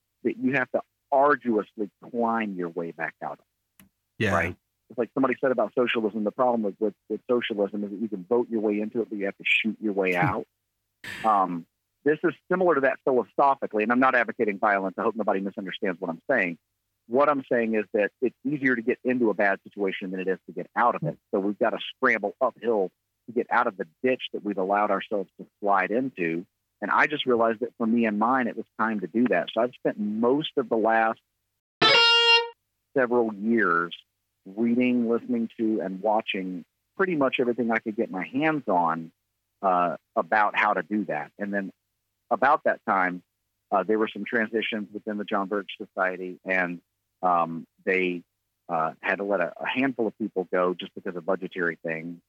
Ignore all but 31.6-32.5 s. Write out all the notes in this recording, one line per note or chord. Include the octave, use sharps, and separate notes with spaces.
A4
C#5
A#4